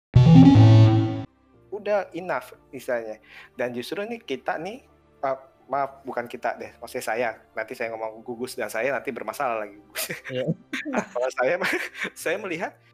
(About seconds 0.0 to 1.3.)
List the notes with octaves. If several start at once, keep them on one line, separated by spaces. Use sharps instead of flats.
B2
E3
C4
C#4
A2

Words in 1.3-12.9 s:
udah enough misalnya dan justru nih kita nih eh, maaf bukan kita deh maksudnya saya. Nanti saya ngomong gugus dan saya nanti bermasalah lagi. Gugus Iya. Nah, kalau saya saya melihat